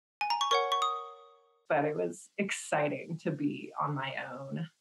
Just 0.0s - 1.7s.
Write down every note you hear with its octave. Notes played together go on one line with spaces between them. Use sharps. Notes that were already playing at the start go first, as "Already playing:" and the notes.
G#5
A#5
C#6
A#4 C#5 F#5 C#6
C#6
D#6